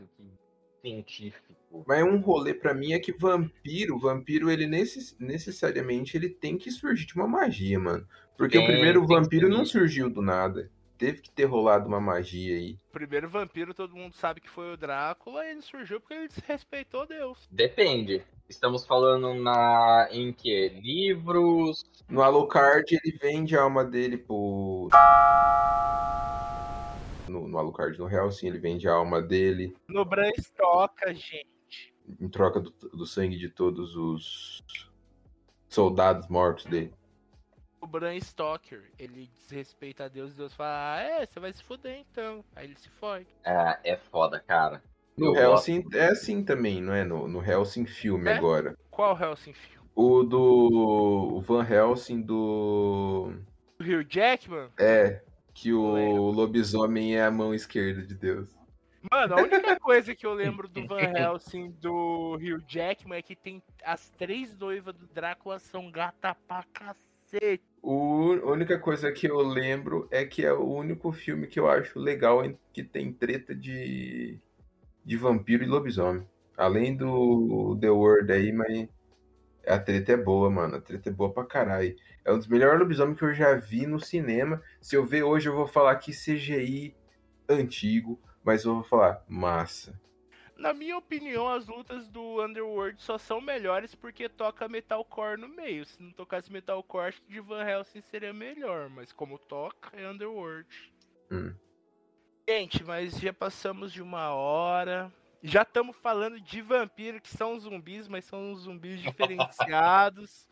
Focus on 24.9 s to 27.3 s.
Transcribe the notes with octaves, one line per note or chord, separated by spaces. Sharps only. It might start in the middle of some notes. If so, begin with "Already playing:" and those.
F5 G#5 D6 E6 F6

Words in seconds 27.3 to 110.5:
No, no Alucard, no Hellsing, ele vende a alma dele No Bram Stoker, gente. em troca do, do sangue de todos os soldados mortos dele. O Bram Stoker, ele desrespeita a Deus e Deus fala, ah, é, você vai se fuder então. Aí ele se fode. É, é foda, cara. No Eu Hellsing é assim também, não é? No, no Hellsing filme É? agora. Qual Hellsing filme? O do. O Van Helsing do. O Hugh Jackman? É. Que o lobisomem é a mão esquerda de Deus. Mano, a única coisa que eu lembro do Van Helsing do Hugh Jackman é que tem as três noivas do Drácula são gata pra cacete. A única coisa que eu lembro é que é o único filme que eu acho legal que tem treta de, de vampiro e lobisomem. Além do The World aí, mas a treta é boa, mano. A treta é boa pra caralho. É um dos melhores lobisomens que eu já vi no cinema. Se eu ver hoje, eu vou falar que CGI antigo, mas eu vou falar massa. Na minha opinião, as lutas do Underworld só são melhores porque toca metalcore no meio. Se não tocasse metalcore, acho que de Van Helsing seria melhor, mas como toca, é Underworld. Hum. Gente, mas já passamos de uma hora. Já estamos falando de vampiro, que são zumbis, mas são zumbis diferenciados.